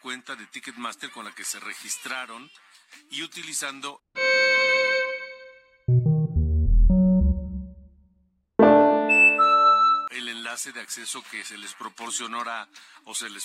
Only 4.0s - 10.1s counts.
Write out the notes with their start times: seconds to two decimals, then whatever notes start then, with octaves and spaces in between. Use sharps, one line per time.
4.18 C5 C#7
5.88 B2
6.06 D#3
6.36 D#2
6.66 D#1
6.90 F#3
7.21 C#2
8.59 A3 D4
9.09 E7
9.38 E6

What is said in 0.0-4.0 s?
cuenta de Ticketmaster con la que se registraron y utilizando